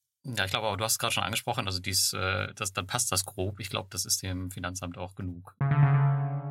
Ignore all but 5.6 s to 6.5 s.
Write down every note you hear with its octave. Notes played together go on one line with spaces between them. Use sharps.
C#3
D3
C#3
D3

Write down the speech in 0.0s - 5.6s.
Ja, ich glaube, aber du hast es gerade schon angesprochen, also dies, äh, das, dann passt das grob. Ich glaube, das ist dem Finanzamt auch genug.